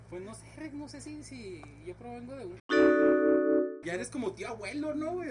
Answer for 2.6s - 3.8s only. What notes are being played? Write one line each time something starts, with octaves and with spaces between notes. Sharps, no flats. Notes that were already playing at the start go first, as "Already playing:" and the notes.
C#4 D#4 F#4 A4 D5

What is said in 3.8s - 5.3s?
Ya eres como tío abuelo, ¿no, güey?